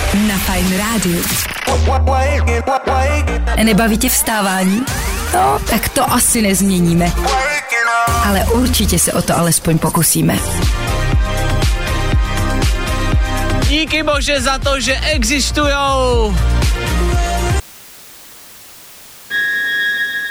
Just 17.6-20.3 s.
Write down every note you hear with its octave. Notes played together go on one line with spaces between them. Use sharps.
G#6 A#6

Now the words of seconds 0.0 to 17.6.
Na Fajn rádiu. Nebaví tě vstávání? No, tak to asi nezměníme. Ale určitě se o to alespoň pokusíme. Díky bože za to, že existujou.